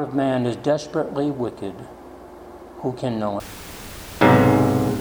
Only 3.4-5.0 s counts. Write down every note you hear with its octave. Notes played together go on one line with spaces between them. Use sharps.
B1 G#2 C3